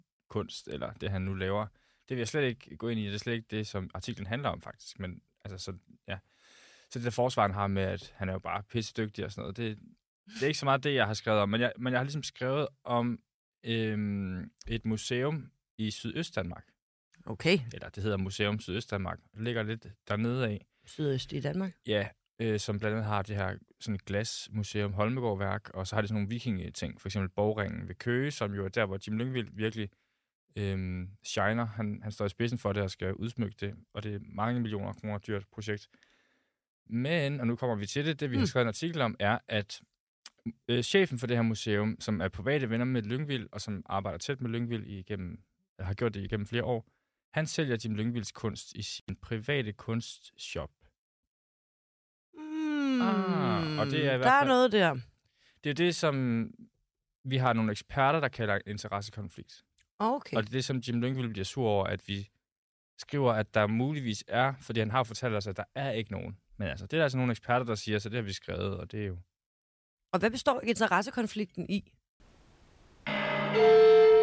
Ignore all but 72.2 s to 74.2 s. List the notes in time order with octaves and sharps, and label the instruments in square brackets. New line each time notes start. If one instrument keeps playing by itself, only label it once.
[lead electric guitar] D3 G#3
[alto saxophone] A4 [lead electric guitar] A#4 F5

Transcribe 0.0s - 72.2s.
kunst, eller det, han nu laver. Det vil jeg slet ikke gå ind i. Det er slet ikke det, som artiklen handler om, faktisk. Men altså, så, ja. Så det der forsvar, han har med, at han er jo bare pisse dygtig og sådan noget, det, det er ikke så meget det, jeg har skrevet om, men jeg, men jeg har ligesom skrevet om øhm, et museum i Sydøst-Danmark. Okay. Eller det hedder Museum Sydøst-Danmark. Det ligger lidt dernede af. Sydøst i Danmark? Ja, øh, som blandt andet har det her sådan et glasmuseum, Holmegårdværk, og så har de sådan nogle vikingeting, for eksempel Borgringen ved Køge, som jo er der, hvor Jim Lyngvild virkelig øhm, shiner. Han, han står i spidsen for det og skal udsmykke det, og det er mange millioner kroner dyrt projekt. Men, og nu kommer vi til det, det vi har mm. skrevet en artikel om, er, at øh, chefen for det her museum, som er private venner med Lyngvild, og som arbejder tæt med Lyngvild igennem, har gjort det igennem flere år, han sælger Jim Lyngvilds kunst i sin private kunstshop. Mm, ah, og det er i hvert fald, der er noget der. Det er det, som vi har nogle eksperter, der kalder interessekonflikt. Okay. Og det er det, som Jim Lyngvild bliver sur over, at vi skriver, at der muligvis er, fordi han har fortalt os, at der er ikke nogen. Men altså, det er der altså nogle eksperter, der siger, så det har vi skrevet, og det er jo og hvad består interessekonflikten i